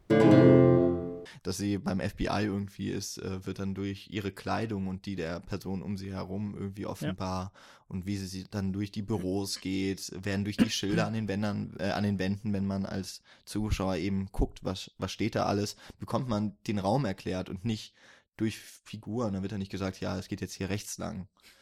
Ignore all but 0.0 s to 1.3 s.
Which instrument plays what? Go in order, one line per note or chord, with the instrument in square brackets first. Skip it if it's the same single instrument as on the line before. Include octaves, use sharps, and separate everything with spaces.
[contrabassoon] A2 [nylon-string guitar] D3 F3
[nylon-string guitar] C3 E3
[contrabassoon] G#2
[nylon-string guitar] C3
[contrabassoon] F2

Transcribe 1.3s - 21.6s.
dass sie beim FBI irgendwie ist, äh, wird dann durch ihre Kleidung und die der Person um sie herum irgendwie offenbar ja. und wie sie dann durch die Büros geht, werden durch die Schilder an den Wänden, äh, an den Wänden, wenn man als Zuschauer eben guckt, was, was steht da alles, bekommt man den Raum erklärt und nicht durch Figuren, dann wird ja nicht gesagt, ja, es geht jetzt hier rechts lang.